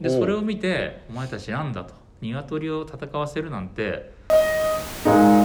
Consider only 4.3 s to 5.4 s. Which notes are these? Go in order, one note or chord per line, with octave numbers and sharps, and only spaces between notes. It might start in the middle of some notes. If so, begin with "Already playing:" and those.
Already playing: D#5
A#2 G#3 D#4